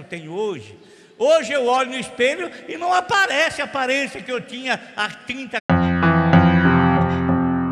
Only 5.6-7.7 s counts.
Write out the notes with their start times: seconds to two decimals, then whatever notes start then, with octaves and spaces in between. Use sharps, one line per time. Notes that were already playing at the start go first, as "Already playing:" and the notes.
5.70 F2
6.03 E3
6.33 F2
6.65 C3
6.97 F2
7.29 F2